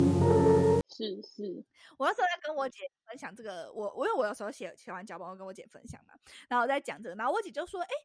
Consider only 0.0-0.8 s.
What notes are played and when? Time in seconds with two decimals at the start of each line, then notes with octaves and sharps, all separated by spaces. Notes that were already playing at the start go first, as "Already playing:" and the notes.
Already playing: F#2 C#3 F3
0.21 A#4
0.30 A4
0.39 A#4
0.49 A4
0.56 A#4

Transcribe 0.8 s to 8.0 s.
是是，我那时候在跟我姐分享这个，我我因为我有时候写写完脚本，我跟我姐分享嘛，然后我在讲这个，然后我姐就说：“哎，